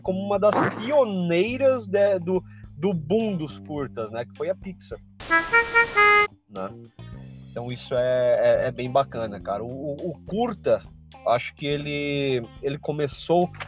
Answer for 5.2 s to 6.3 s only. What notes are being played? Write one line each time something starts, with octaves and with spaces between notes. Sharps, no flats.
E4
A#4
A#4
G#4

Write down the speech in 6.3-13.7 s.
né? Então isso é, é, é bem bacana, cara. O, o, curta, acho que ele, ele começou